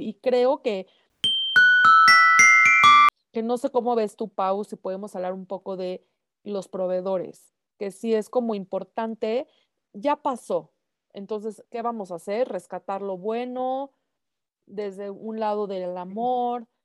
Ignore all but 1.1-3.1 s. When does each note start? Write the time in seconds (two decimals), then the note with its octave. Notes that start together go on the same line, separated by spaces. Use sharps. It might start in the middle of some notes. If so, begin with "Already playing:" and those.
1.24 G7
1.56 F#6
1.85 E6
2.08 B6
2.39 C7
2.66 D7
2.84 D6